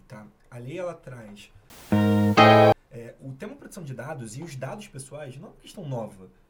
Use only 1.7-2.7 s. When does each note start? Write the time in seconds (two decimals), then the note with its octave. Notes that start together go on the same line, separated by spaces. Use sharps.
1.92 G#2 A#4
2.37 A2 A3 G#4 C5 D#5 G5 G#5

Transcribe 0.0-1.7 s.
Tá? A lei ela traz